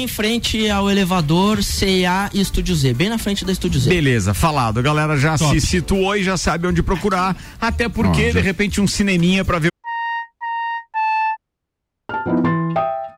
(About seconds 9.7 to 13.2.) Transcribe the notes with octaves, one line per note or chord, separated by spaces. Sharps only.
A#5
A#5
A5
A5 F6
F3 B3 D#4 E4
E3 C6 A6
E5 G5 D#6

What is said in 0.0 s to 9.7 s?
em frente ao elevador CIA e Estúdio Z, bem na frente da Estúdio Z. Beleza, falado. A galera já Top. se situou e já sabe onde procurar. Até porque, Ó, já- de repente, um cineminha pra ver